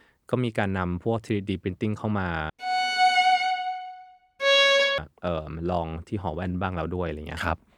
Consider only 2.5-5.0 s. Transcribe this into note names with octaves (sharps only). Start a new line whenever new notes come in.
F#5
C#5